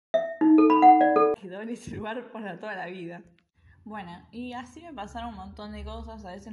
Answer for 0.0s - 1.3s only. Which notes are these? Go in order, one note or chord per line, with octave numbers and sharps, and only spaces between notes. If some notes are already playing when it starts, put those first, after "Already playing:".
E5
D#4
A4
B5
F#5
D5
A4